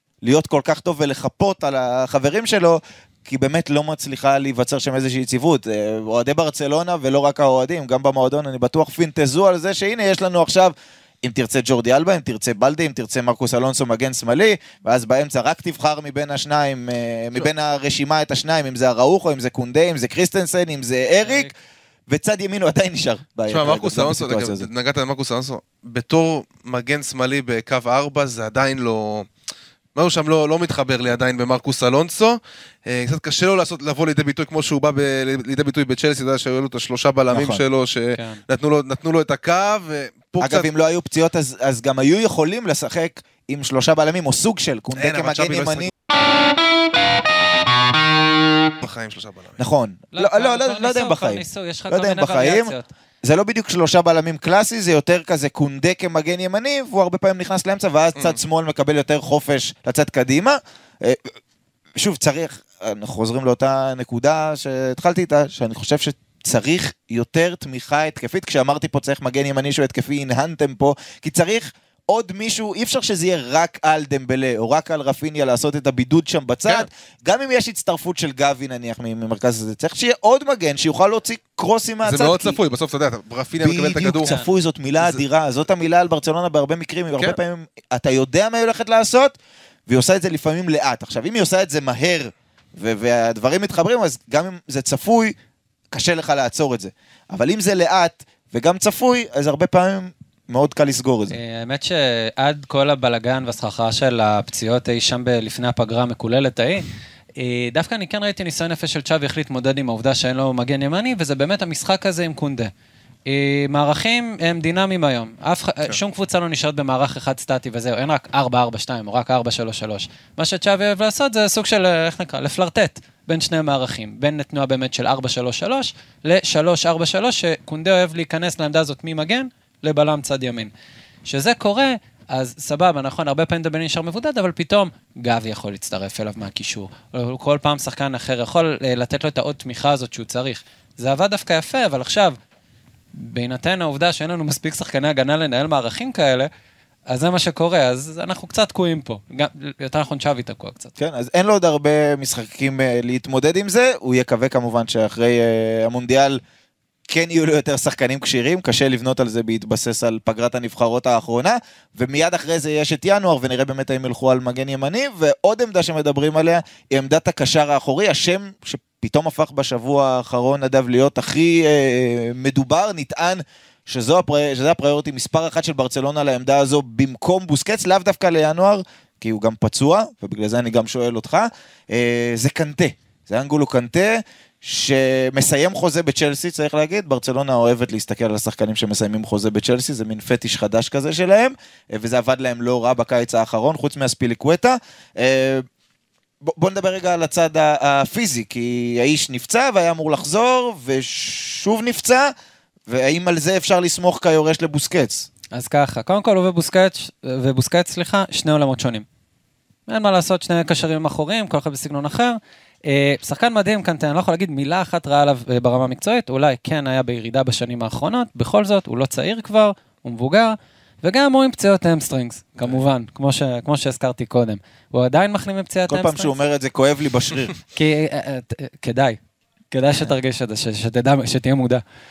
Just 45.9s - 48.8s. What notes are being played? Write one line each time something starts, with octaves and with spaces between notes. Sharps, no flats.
C#4 D4
E4
B4 F5
F2 D#5
B2
D#3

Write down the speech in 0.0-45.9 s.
להיות כל כך טוב ולחפות על החברים שלו, כי באמת לא מצליחה להיווצר שם איזושהי יציבות. אה, אוהדי ברצלונה, ולא רק האוהדים, גם במועדון, אני בטוח פינטזו על זה שהנה יש לנו עכשיו... אם תרצה ג'ורדי אלבה, אם תרצה בלדי, אם תרצה מרקוס אלונסו מגן שמאלי, ואז באמצע רק תבחר מבין השניים, אה, מבין הרשימה את השניים, אם זה אראוחו, אם זה קונדה, אם זה קריסטנסן, אם זה אריק, וצד ימין הוא עדיין נשאר. תשמע, מרקוס אלונסו. נגעת במרקוס אלונסו, בתור מגן שמאלי בקו 4 זה עדיין לא... משהו שם לא, לא מתחבר לי עדיין במרקוס אלונסו. אה, קצת קשה לו לעשות, לבוא לידי ביטוי כמו שהוא בא ב, לידי ביטוי בצ'לסי, אתה יודע שהיו לו את השלושה בלמים נכון. שלו, כן. שנתנו לו, נתנו לו את הקו, ופה קצת... אגב, אם לא היו פציעות, אז, אז גם היו יכולים לשחק עם שלושה בלמים, או סוג של קונדה אין, אבל כמגן צ'אבי לא ישחק ימני.